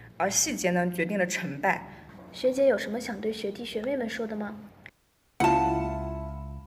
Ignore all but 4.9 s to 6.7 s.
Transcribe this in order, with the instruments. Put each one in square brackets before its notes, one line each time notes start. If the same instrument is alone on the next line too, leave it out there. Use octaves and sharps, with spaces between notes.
[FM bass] C#2 [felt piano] E4 F4 [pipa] F#5 A5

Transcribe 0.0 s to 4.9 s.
而细节呢，决定了成败。学姐有什么想对学弟学妹们说的吗？